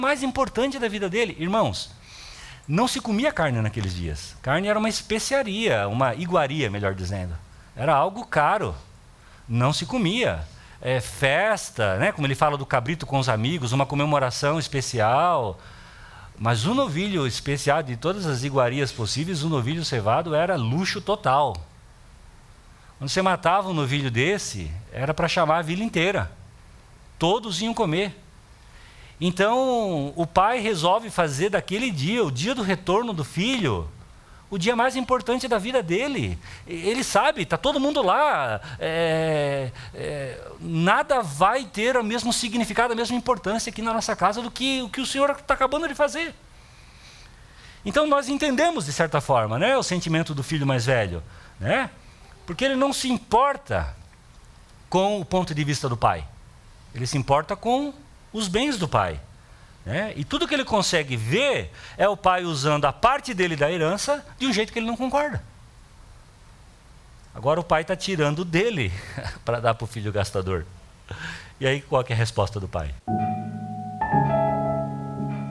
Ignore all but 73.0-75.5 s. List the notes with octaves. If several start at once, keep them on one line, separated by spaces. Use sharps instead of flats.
A2 E3 G#3 F#5
A5
C#3 G#3 G#5
E5
E5
E5
C#3 G#3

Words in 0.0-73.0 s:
mais importante da vida dele. Irmãos, não se comia carne naqueles dias. Carne era uma especiaria, uma iguaria, melhor dizendo. Era algo caro. Não se comia. É, festa, né? como ele fala do cabrito com os amigos, uma comemoração especial. Mas o novilho especial, de todas as iguarias possíveis, o novilho cevado era luxo total. Quando você matava um novilho desse, era para chamar a vila inteira. Todos iam comer. Então, o pai resolve fazer daquele dia, o dia do retorno do filho, o dia mais importante da vida dele. Ele sabe, está todo mundo lá. É, é, nada vai ter o mesmo significado, a mesma importância aqui na nossa casa do que o que o Senhor está acabando de fazer. Então nós entendemos, de certa forma, né, o sentimento do filho mais velho. Né? Porque ele não se importa com o ponto de vista do pai. Ele se importa com os bens do pai. Né? E tudo que ele consegue ver é o pai usando a parte dele da herança de um jeito que ele não concorda. Agora o pai está tirando dele para dar para o filho gastador. E aí qual é a resposta do pai?